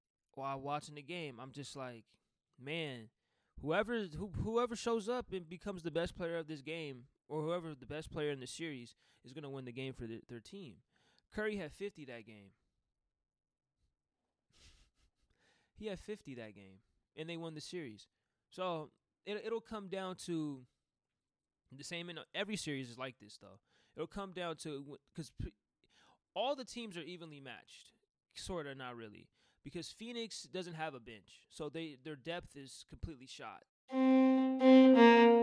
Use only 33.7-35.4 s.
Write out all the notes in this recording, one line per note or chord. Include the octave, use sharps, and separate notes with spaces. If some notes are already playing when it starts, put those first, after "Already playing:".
C4
C4
A#3